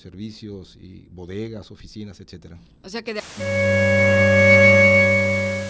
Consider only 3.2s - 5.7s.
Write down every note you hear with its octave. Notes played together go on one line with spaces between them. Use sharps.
G2 C#5